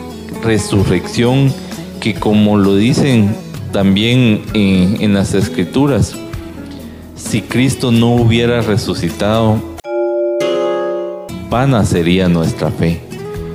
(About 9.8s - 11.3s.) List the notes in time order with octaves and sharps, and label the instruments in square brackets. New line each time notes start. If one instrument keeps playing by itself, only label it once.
[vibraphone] F4 D5 G#5
[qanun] F#3 C4 G#4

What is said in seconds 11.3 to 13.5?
vana sería nuestra fe.